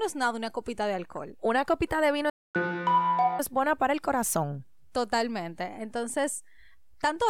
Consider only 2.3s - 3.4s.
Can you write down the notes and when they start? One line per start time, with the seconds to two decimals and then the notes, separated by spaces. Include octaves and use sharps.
2.55 F3 F#6
2.87 B5
3.19 F#5